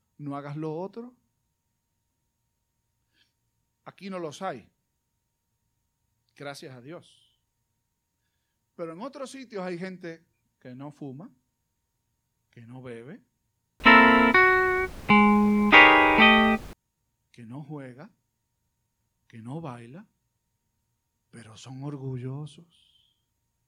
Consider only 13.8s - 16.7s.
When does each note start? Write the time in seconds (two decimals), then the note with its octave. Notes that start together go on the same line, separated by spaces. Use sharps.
13.85 A#3 C4 E4 A4 A#4
14.34 F#4
15.10 G#3
15.72 D#4 G4 G#4 A#4 B4 C#5
16.18 A3 G4 D#5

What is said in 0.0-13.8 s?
no hagas lo otro. Aquí no los hay. Gracias a Dios. Pero en otros sitios hay gente que no fuma, que no bebe,